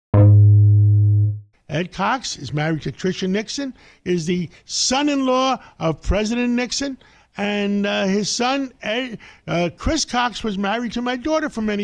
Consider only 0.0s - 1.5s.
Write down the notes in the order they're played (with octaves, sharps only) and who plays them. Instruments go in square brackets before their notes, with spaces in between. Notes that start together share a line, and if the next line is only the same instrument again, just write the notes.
[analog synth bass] G#2